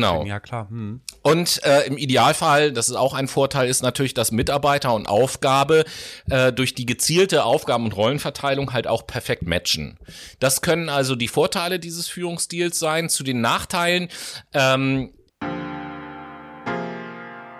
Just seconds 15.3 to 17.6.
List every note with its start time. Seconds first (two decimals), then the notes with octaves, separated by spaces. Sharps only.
15.41 D#2 D3 F3
16.66 C3 F3 A#3 F4 G#4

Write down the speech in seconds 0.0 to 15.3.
Genau. Ja, klar. Hm. Und äh, im Idealfall, das ist auch ein Vorteil, ist natürlich, dass Mitarbeiter und Aufgabe äh, durch die gezielte Aufgaben- und Rollenverteilung halt auch perfekt matchen. Das können also die Vorteile dieses Führungsstils sein. Zu den Nachteilen ähm,